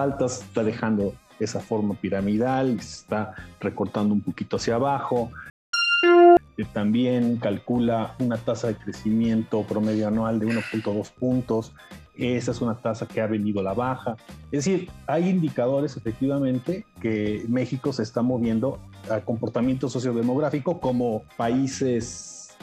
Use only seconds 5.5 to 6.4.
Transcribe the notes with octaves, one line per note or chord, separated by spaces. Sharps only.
F6
F4